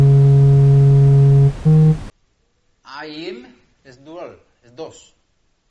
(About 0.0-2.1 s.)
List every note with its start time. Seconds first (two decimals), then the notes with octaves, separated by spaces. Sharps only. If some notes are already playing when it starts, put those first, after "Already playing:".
Already playing: C#3
1.65 D#3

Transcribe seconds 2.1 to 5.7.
Aim es dual, es dos.